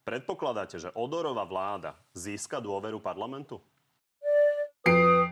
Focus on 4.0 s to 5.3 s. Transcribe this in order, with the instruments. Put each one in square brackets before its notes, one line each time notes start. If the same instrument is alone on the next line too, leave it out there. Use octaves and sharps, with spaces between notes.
[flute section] D5
[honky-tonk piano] F2 C7 D7 [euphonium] B4 [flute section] D#6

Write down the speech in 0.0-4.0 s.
Predpokladáte, že Odorová vláda získa dôveru parlamentu?